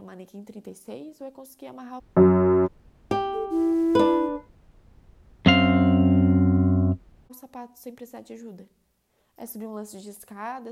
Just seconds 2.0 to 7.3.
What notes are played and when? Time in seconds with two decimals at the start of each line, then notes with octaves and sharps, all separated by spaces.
2.17 F#2
3.11 G4
3.33 A4
3.50 E4
3.95 D4 B4
5.46 F#2 C4 F5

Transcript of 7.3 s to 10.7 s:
o sapato sem precisar de ajuda? É subir um lance de escada